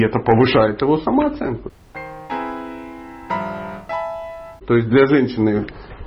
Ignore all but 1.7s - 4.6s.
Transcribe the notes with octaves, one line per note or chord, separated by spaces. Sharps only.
D#3 C5 C7
C4 E4 G#4 B4 G#5 A#5
D#1 G2 F3 E5 A#5 B5
E5 G#5 A5 B5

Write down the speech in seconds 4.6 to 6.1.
То есть для женщины